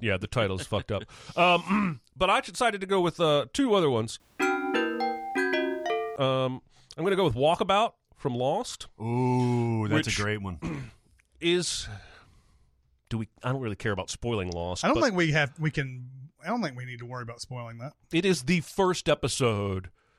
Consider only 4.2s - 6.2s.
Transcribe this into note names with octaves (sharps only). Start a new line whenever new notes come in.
C#4 D4 F#4 G5 F6 D7
A#3 E4 A#4 B4 G6
G5
C#4 F#4 G6 G#6
F4 D#5
A4 F5